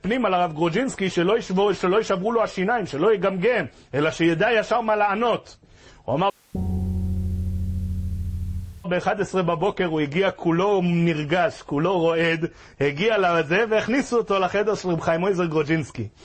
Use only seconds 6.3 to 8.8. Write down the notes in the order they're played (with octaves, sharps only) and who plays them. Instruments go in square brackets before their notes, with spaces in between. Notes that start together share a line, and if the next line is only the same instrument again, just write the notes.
[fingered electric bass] D1 F2 F#3